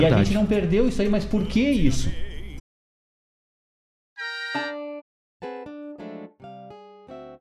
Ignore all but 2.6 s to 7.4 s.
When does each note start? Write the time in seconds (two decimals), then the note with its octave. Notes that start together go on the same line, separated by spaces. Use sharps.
4.19 A#4 G5 A#5
4.55 D4 A5
5.42 C4 G#4 B4 F#5 A5
5.66 D4
5.98 F3 F#3 G#3 A3 D4 E4
6.40 C3 G3 F5
6.70 G#4
7.07 D2 C4 F#4 E5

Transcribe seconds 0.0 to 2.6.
E a gente não perdeu isso aí, mas por que isso?